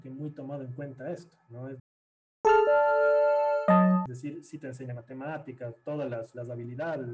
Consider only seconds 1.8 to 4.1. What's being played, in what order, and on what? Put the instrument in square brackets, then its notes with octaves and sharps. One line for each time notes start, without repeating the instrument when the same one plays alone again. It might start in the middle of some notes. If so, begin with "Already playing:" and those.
[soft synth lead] G#4 [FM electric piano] A4 A5 F6
[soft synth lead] D5
[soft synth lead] F#3 [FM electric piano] D#5 A5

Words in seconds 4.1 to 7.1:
decir, si te enseña matemáticas, todas las, las habilidades,